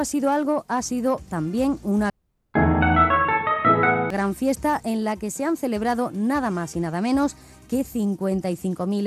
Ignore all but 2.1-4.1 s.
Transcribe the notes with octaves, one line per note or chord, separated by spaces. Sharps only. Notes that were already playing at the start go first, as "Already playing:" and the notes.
E2 D#3 A3 G#4
F#5
E5
C#5
A4
D#5
A2 E3 B3 E4 G#4 E5
F#5